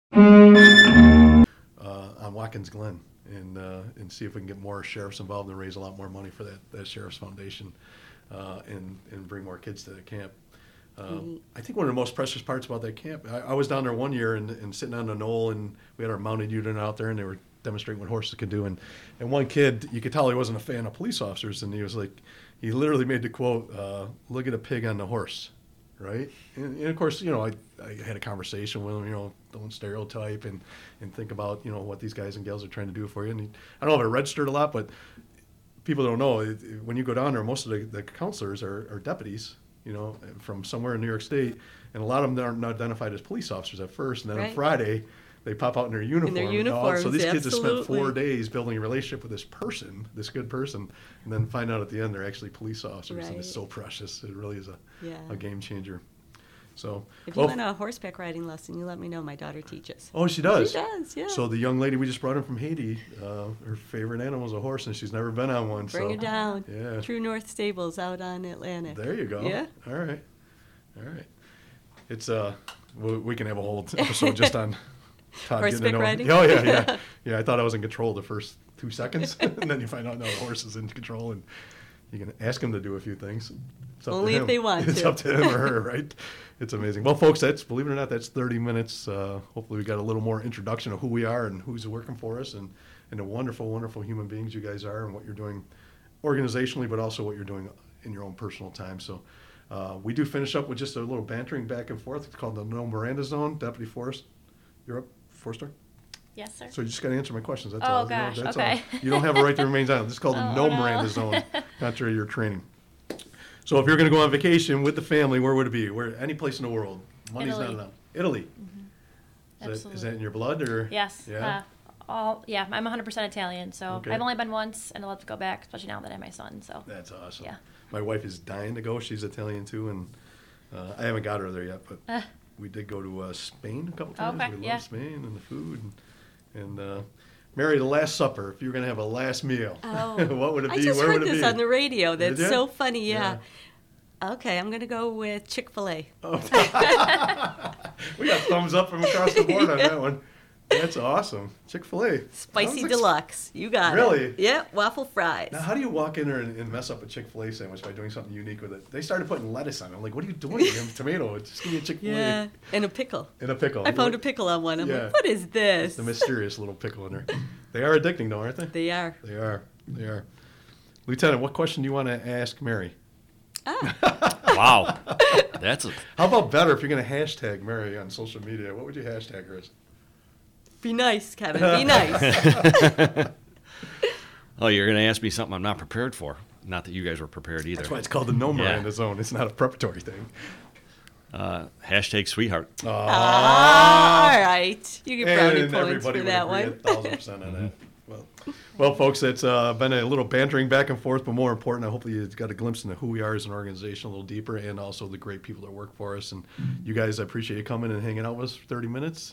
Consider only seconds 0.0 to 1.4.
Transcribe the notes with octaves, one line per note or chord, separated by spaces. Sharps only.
G#3
A6
D#2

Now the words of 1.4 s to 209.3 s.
uh, on Watkins Glen and uh, and see if we can get more sheriffs involved and raise a lot more money for that that sheriff's foundation, uh, and and bring more kids to the camp. Um, I think one of the most precious parts about that camp, I, I was down there one year and, and sitting on the knoll, and we had our mounted unit out there, and they were demonstrating what horses could do. And, and one kid, you could tell he wasn't a fan of police officers, and he was like, he literally made the quote, uh, "Look at a pig on the horse." Right, and, and of course, you know, I, I had a conversation with him. You know, don't stereotype and, and think about you know what these guys and gals are trying to do for you. And he, I don't know if it registered a lot, but people don't know it, when you go down there, most of the, the counselors are, are deputies, you know, from somewhere in New York State, and a lot of them aren't identified as police officers at first, and then on Friday they pop out in their uniform. In their all- so uniforms, these kids have spent four days building a relationship with this person, this good person, and then find out at the end they're actually police officers, and it's Right. so precious. It really is a, Yeah. a game changer. So, If you well, want a horseback riding lesson, you let me know. My daughter teaches. Oh, she does. She does, yeah. So the young lady we just brought in from Haiti, uh, her favorite animal is a horse, and she's never been on one. Bring so her down. Yeah. True North Stables out on Atlantic. There you go. Yeah. All right. All right. It's uh, we, we can have a whole episode just on Todd Horseback getting riding? Oh yeah, yeah, yeah. I thought I was in control the first two seconds, and then you find out no, the horse is in control, and you can ask him to do a few things. It's up to Only if they want It's to. up to him or her, right? It's amazing. Well, folks, that's believe it or not, that's 30 minutes. Uh, hopefully, we got a little more introduction of who we are and who's working for us, and and the wonderful, wonderful human beings you guys are, and what you're doing organizationally, but also what you're doing in your own personal time. So. Uh, we do finish up with just a little bantering back and forth. It's called the No Miranda Zone. Deputy Forrest, you're up, Forrester. Yes, sir. So you just got to answer my questions. That's Oh, all. You know, that's okay. all. You don't have a right to remain silent. This is called the Oh, No no. Miranda Zone, contrary to your training. So if you're going to go on vacation with the family, where would it be? Where any place in the world? Money's not Italy. enough. Italy. Is that, is that in your blood or? Yes. Yeah. Uh, all yeah, I'm 100% Italian, so Okay. I've only been once, and I'd love to go back, especially now that I have my son. So That's awesome. Yeah. My wife is dying to go. She's Italian too, and uh, I haven't got her there yet, but we did go to uh, Spain a couple times. Okay, we yeah. love Spain and the food. And, and uh, Mary, the Last Supper. If you were going to have a last meal, Oh. what would it be? I just Where heard would this be? on the radio. That's so funny. Yeah. Okay, I'm gonna go with Chick Fil A. We got thumbs up from across the board on that one. That's awesome. Chick Fil A. Spicy deluxe. You got Really? it. Really? Yep. Waffle fries. Now, how do you walk in there and, and mess up a Chick Fil A sandwich by doing something unique with it? They started putting lettuce on it. I'm like, what are you doing? You have tomato. Just give me a Chick Fil A yeah. And a pickle. and a pickle. I found a pickle on one. I'm Yeah. like, what is this? The mysterious little pickle in there. They are addicting, though, aren't they? They are. They are. They are. Lieutenant, what question do you want to ask Mary? Ah. Wow, that's a, How about better if you're going to hashtag Mary on social media? What would you hashtag her as? Be nice, Kevin. Be nice. oh, you're going to ask me something I'm not prepared for. Not that you guys were prepared either. That's why it's called the No Yeah. Miranda Zone. It's not a preparatory thing. Uh, hashtag sweetheart. Ah, all right. You get brownie and points everybody for that one. thousand percent on that. Well, well, folks, it's uh, been a little bantering back and forth, but more important, I hope you got a glimpse into who we are as an organization a little deeper, and also the great people that work for us. And you guys, I appreciate you coming and hanging out with us for 30 minutes.